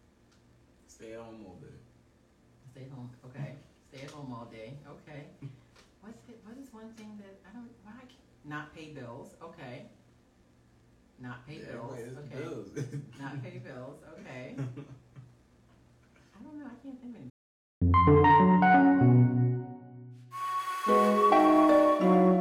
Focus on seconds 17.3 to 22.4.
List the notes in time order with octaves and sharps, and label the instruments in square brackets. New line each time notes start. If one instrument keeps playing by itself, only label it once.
[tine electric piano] F2
C6
D3
A#5
F#3
F#5
C#4
B2
[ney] C#6
[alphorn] G#3 [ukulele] F#4 B4
[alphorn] D#4 [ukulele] F#4 E5 G5
[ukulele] D5
[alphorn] F#3 [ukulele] E4 [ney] F5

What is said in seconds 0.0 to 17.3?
Stay at home all day. Stay home, okay. Stay at home all day, okay. What's it, what is one thing that I don't why I can't not pay bills, okay. Not pay Yeah, bills, okay. bills. Not pay bills, okay. I don't know, I can't think of it.